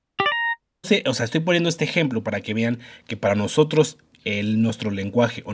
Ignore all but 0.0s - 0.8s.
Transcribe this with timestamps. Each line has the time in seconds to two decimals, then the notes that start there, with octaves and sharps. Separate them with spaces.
0.20 G4
0.26 D5
0.32 A#5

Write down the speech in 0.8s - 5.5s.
sé, o sea, estoy poniendo este ejemplo para que vean que para nosotros el, nuestro lenguaje o